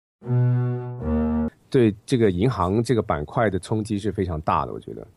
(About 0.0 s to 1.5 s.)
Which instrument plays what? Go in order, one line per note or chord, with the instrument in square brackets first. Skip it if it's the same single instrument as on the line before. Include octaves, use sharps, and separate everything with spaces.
[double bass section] B2
D#2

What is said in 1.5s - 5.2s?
对这个银行这个板块的冲击是非常大的，我觉得。